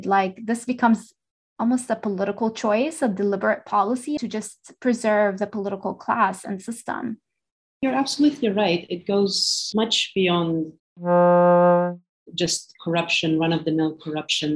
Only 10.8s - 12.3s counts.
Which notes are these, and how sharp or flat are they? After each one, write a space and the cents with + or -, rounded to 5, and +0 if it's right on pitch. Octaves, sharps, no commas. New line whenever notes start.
F3 +15